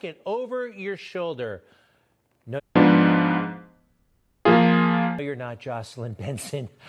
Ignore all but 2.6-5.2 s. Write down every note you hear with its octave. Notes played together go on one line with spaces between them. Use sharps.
G#2 F3 B3 D4
F3 A#3 F4 G#4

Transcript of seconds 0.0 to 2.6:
and over your shoulder. No,